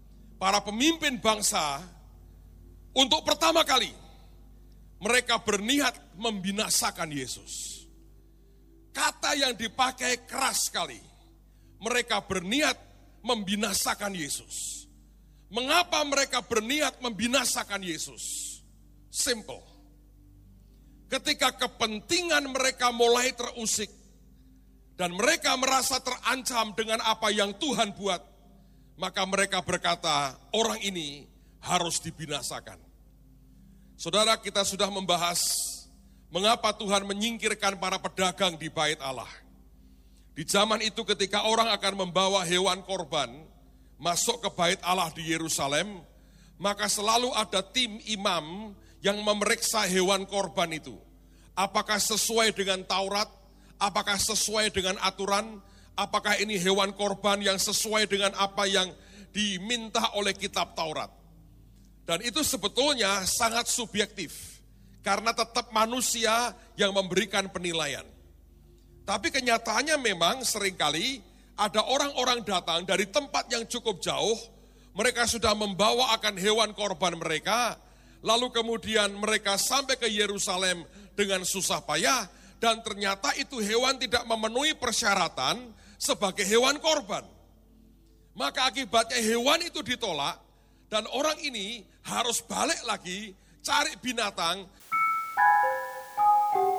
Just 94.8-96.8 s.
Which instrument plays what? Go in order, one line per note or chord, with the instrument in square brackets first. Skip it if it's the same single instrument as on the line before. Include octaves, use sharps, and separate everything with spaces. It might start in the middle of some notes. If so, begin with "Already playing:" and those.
[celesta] E6 C#7
G5 G#5 B5 F#6 G#6 A6
C5
G#5 D#6
G4 F#5 G5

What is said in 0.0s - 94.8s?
para pemimpin bangsa, untuk pertama kali mereka berniat membinasakan Yesus. Kata yang dipakai keras sekali. Mereka berniat membinasakan Yesus. Mengapa mereka berniat membinasakan Yesus? Simple. Ketika kepentingan mereka mulai terusik dan mereka merasa terancam dengan apa yang Tuhan buat, maka mereka berkata, orang ini harus dibinasakan. Saudara, kita sudah membahas mengapa Tuhan menyingkirkan para pedagang di bait Allah. Di zaman itu ketika orang akan membawa hewan korban masuk ke bait Allah di Yerusalem, maka selalu ada tim imam yang memeriksa hewan korban itu. Apakah sesuai dengan Taurat? Apakah sesuai dengan aturan? Apakah ini hewan korban yang sesuai dengan apa yang diminta oleh kitab Taurat? Dan itu sebetulnya sangat subjektif. Karena tetap manusia yang memberikan penilaian. Tapi kenyataannya memang sering kali ada orang-orang datang dari tempat yang cukup jauh, mereka sudah membawa akan hewan korban mereka, lalu kemudian mereka sampai ke Yerusalem dengan susah payah, dan ternyata itu hewan tidak memenuhi persyaratan sebagai hewan korban. Maka akibatnya hewan itu ditolak, dan orang ini harus balik lagi cari binatang